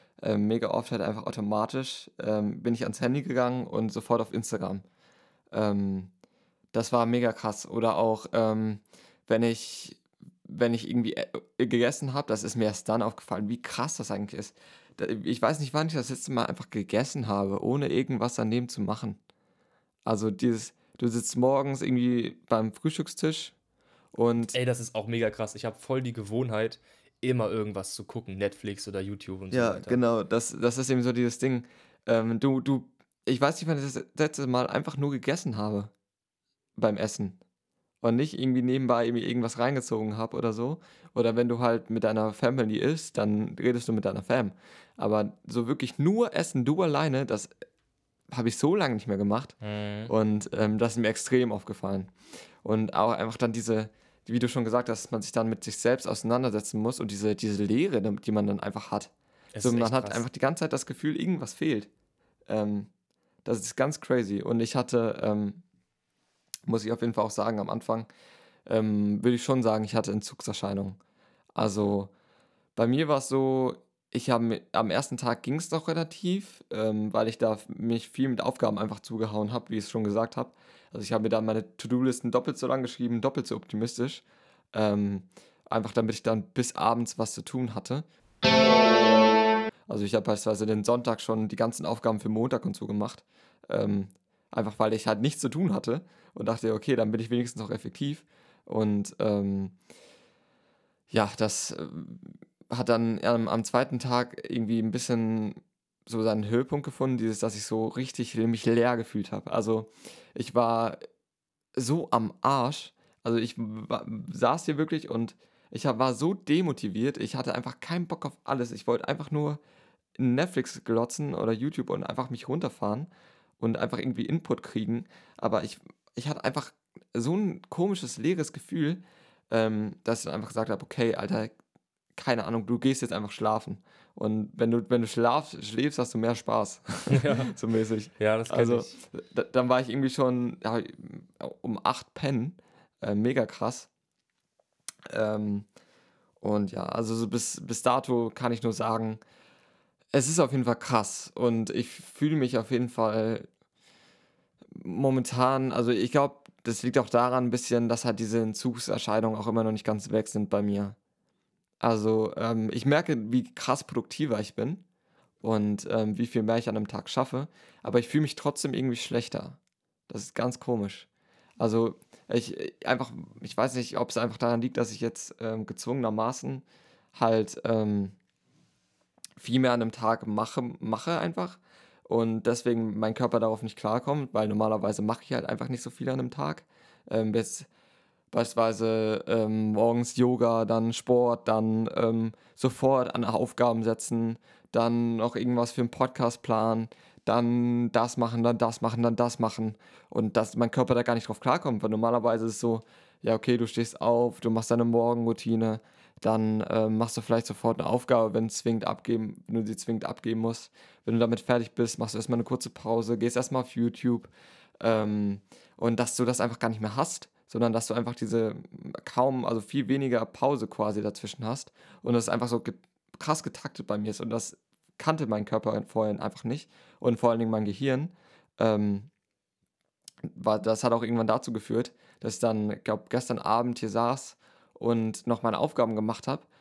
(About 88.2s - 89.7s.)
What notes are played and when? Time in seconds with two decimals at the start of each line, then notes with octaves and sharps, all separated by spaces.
88.44 C3 A3
88.64 B2
88.83 A#2
89.04 A2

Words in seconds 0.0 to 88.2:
äh, mega oft halt einfach automatisch ähm, bin ich ans Handy gegangen und sofort auf Instagram. Ähm, das war mega krass. Oder auch, ähm, wenn ich wenn ich irgendwie äh, gegessen habe, das ist mir erst dann aufgefallen, wie krass das eigentlich ist. Ich weiß nicht, wann ich das letzte Mal einfach gegessen habe, ohne irgendwas daneben zu machen. Also dieses, du sitzt morgens irgendwie beim Frühstückstisch und Ey, das ist auch mega krass. Ich habe voll die Gewohnheit, immer irgendwas zu gucken, Netflix oder YouTube und so ja, weiter. Ja, genau, das, das ist eben so dieses Ding. Ähm, du, du, ich weiß nicht, wann ich das letzte Mal einfach nur gegessen habe beim Essen. Und nicht irgendwie nebenbei irgendwie irgendwas reingezogen habe oder so. Oder wenn du halt mit deiner Family isst, dann redest du mit deiner Fam. Aber so wirklich nur essen, du alleine, das habe ich so lange nicht mehr gemacht. Mhm. Und ähm, das ist mir extrem aufgefallen. Und auch einfach dann diese, wie du schon gesagt hast, dass man sich dann mit sich selbst auseinandersetzen muss und diese, diese Leere, die man dann einfach hat. so, man hat krass. einfach die ganze Zeit das Gefühl, irgendwas fehlt. Ähm, das ist ganz crazy. Und ich hatte, ähm, muss ich auf jeden Fall auch sagen, am Anfang ähm, würde ich schon sagen, ich hatte Entzugserscheinungen. Also bei mir war es so, ich habe am ersten Tag ging es noch relativ, ähm, weil ich da mich viel mit Aufgaben einfach zugehauen habe, wie ich es schon gesagt habe. Also ich habe mir da meine To-Do-Listen doppelt so lang geschrieben, doppelt so optimistisch. Ähm, einfach damit ich dann bis abends was zu tun hatte.